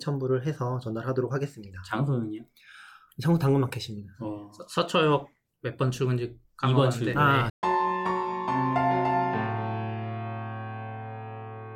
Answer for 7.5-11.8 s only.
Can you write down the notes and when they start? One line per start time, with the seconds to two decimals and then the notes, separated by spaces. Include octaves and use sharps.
7.63 F#3 A5 C6
8.05 F#3 A#5 C#6
8.48 C3 A5 C6
8.76 F5 A5
8.91 F#3
9.05 F5 A5
9.33 A2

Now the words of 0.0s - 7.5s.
첨부를 해서 전달하도록 하겠습니다. 장소는요? 창구 당근마켓입니다. 어, 서- 서초역 몇번 출근지 이번 출근. 아,